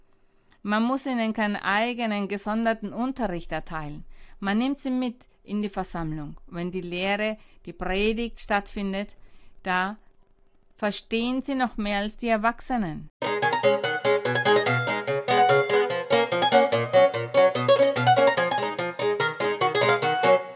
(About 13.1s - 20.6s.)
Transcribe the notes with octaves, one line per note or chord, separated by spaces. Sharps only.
G#3 B3 D#4
D#3 G#5
A#5
G#3 C#4
D#3 F#5
G#3 C#4
B2 G#5
G#5
G#3 D#4 G#5
D#5
B2 F5
G#3 D#4
C#3
G#3 B3
F#5
C#3 F5
G#3 B3
F3
A#3 C#4
F3
G#5
A#3 C#4 F#5
A#2 D#5
F#3 C#4
A#2
F#3 C#4
B2 D#5
C#5
A#3
C#4 D#5
B2 F5
F#5
A#3 C#4 G#5
A#5
F3 G#5
G#5
G#3 D#4
F3
G#3 D#4
D#3 A#4
G#3 D#4 F4
D#3 F#4
G#4
G#3 D#4
F5
D#3 F#4
F#3 A#3 C#4